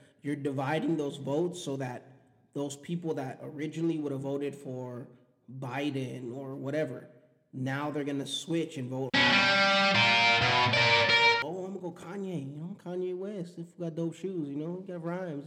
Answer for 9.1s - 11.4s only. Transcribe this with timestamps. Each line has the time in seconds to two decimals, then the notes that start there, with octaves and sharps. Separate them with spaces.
9.15 B2 C#4
9.32 G3
9.95 F4 A#4
10.42 B2
10.74 A#4 D5
11.09 A#4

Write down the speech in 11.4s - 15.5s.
Oh, I'm gonna go Kanye. You know, Kanye West. If got dope shoes, you know, he got rhymes.